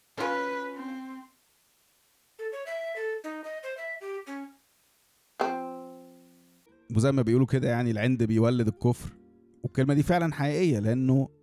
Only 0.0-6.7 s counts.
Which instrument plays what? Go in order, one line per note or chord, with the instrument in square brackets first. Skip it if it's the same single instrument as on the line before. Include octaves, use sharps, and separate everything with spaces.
[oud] C#4 F4 [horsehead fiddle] B4
[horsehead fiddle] C4
[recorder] A4
C#5
E5
A4
D#4
D#5
C5
E5
G4
C#4
[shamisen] F3 C4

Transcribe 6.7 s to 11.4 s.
وزي ما بيقولوا كده يعني العند بيولد الكفر. والكلمة دي فعلا حقيقية لأنه